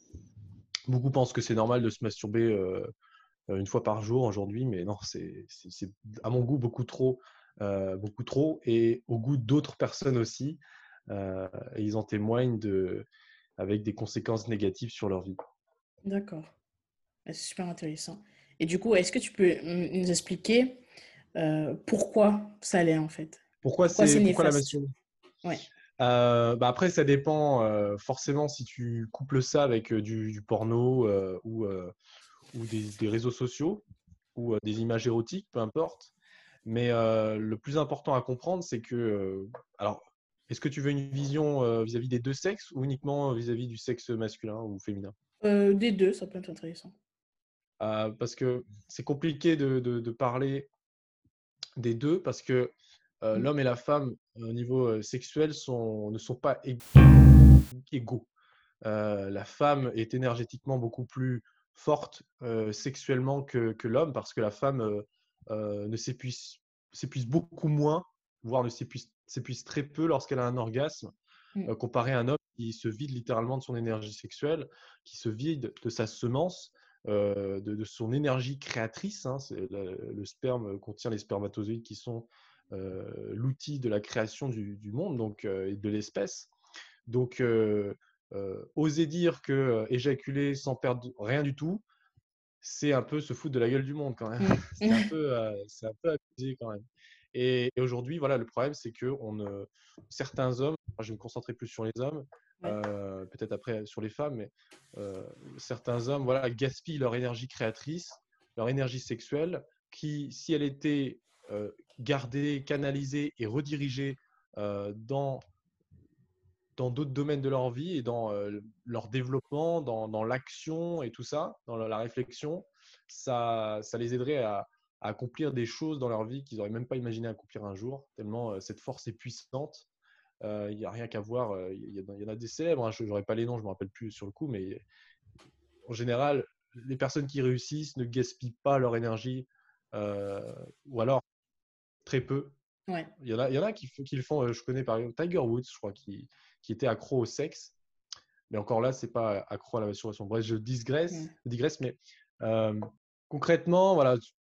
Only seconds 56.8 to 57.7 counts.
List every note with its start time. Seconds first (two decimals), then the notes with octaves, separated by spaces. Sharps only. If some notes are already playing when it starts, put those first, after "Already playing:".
56.95 C#2 C3 D#3